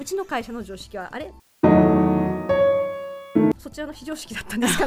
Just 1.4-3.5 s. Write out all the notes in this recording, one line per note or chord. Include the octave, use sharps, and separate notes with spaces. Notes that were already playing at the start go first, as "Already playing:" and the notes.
E2 D#3 F#3 A3 D#5
C#5
D#3 A3